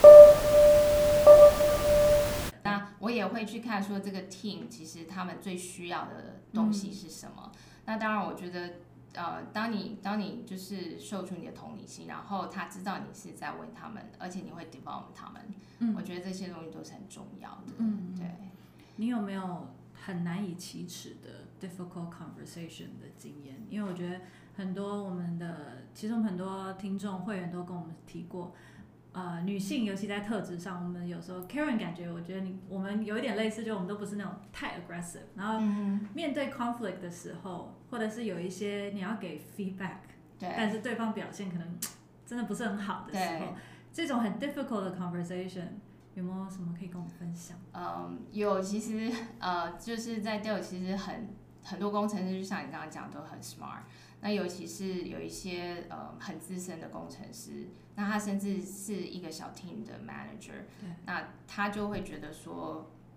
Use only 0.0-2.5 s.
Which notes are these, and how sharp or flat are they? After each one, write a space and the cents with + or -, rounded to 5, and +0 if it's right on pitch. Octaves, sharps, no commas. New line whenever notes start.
D5 +15
D5 +10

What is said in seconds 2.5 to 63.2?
那我也会去看说这个 team 其实他们最需要的东西是什么。嗯、那当然，我觉得。呃，当你当你就是秀出你的同理心，然后他知道你是在为他们，而且你会 develop 他们，嗯，我觉得这些东西都是很重要的。嗯，对。你有没有很难以启齿的 difficult conversation 的经验？因为我觉得很多我们的，其实我们很多听众会员都跟我们提过。呃，女性尤其在特质上，我们有时候 Karen 感觉，我觉得你我们有一点类似，就我们都不是那种太 aggressive，然后 面对 conflict 的时候，或者是有一些你要给 feedback，对，但是对方表现可能真的不是很好的时候，这种很 difficult 的 conversation 有没有什么可以跟我们分享？嗯，有，其实呃，就是在 Dell 其实很 很多工程师，就像你刚刚讲，都很 smart。那尤其是有一些呃很资深的工程师，那他甚至是一个小 team 的 manager，那他就会觉得说